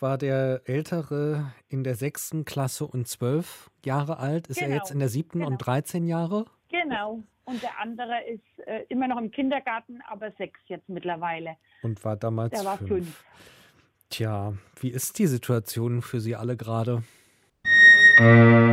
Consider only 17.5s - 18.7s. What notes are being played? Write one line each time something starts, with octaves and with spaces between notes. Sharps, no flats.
A#6
A#2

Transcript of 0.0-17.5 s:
war der Ältere in der sechsten Klasse und zwölf Jahre alt. Ist er Genau, jetzt in der siebten und 13 Jahre? genau. Und der andere ist äh, immer noch im Kindergarten, aber sechs jetzt mittlerweile. Und war damals Der war fünf. fünf. Tja, wie ist die Situation für Sie alle gerade?